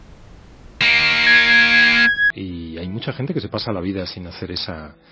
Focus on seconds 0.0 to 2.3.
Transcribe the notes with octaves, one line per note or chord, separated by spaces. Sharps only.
A#3 D#4
G#6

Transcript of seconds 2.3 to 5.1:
Y hay mucha gente que se pasa la vida sin hacer esa,